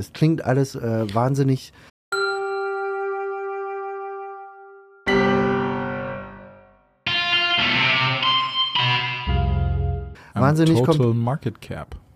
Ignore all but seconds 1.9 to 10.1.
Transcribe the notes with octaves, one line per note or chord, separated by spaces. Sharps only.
G4 F6
G1 C3 G3 G4 B6 F#7
F4
F4
B1 A3
C3
C6
F#4 B5
C2 F2 C3 G#4 F5